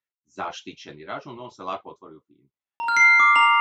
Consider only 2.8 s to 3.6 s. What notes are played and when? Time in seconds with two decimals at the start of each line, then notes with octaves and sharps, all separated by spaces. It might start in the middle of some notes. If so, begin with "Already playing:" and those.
Already playing: A#5
2.88 F6
2.97 C7
3.05 F6
3.20 D6
3.36 A#5 F7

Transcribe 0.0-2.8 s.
zaštićeni račun, on se lako otvori u FINI.